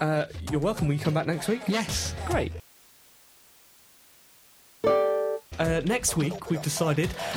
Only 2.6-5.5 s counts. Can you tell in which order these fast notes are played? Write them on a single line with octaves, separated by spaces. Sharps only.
A4 D5 G4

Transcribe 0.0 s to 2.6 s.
Uh, you're welcome. Will you come back next week? Yes. Great.